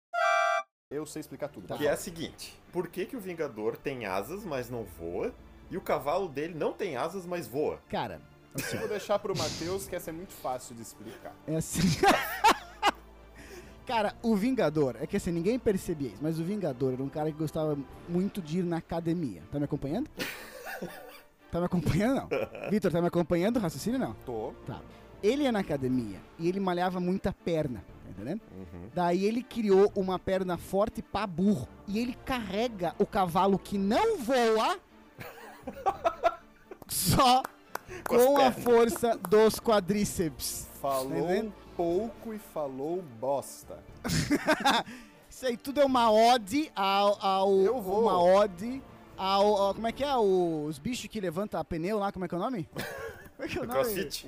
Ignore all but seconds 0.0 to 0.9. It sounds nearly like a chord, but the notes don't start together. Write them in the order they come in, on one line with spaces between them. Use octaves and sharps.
F5 E5 G5 D6